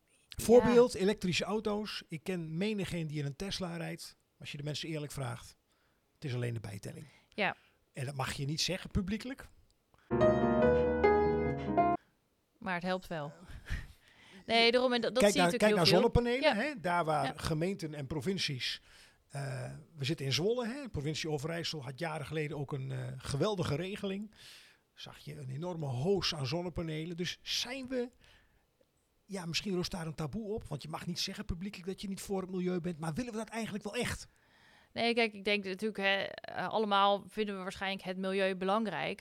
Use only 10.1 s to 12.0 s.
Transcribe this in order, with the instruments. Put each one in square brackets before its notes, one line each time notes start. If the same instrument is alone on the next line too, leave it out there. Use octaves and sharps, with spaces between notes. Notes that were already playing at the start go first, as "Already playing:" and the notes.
Already playing: [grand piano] C#2 B2 A#3 F4
[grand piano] C#2 [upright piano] D#5
[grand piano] B2 A#3 F4
[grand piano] D#2 [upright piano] B4
[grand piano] D#3 A#3
[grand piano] D#2 [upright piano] G#4
[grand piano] D#3 A#3
C#3
G#3 D#4
[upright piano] F4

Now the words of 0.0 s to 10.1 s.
Voorbeeld, elektrische auto's. Ik ken menigeen die in een Tesla rijdt. Als je de mensen eerlijk vraagt, het is alleen de bijtelling. Ja. En dat mag je niet zeggen publiekelijk.